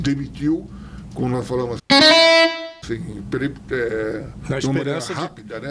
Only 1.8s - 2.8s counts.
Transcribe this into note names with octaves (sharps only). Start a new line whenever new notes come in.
C#4
D#4
E4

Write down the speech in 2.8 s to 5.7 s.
assim, é, Na de uma maneira esperança, rápida, de, né?